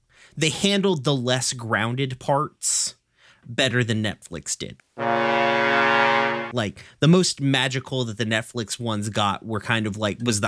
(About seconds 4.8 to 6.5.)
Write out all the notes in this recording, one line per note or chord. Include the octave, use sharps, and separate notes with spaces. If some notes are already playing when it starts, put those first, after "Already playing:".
A#2 C#3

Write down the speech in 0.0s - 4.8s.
they handled the less grounded parts better than Netflix did.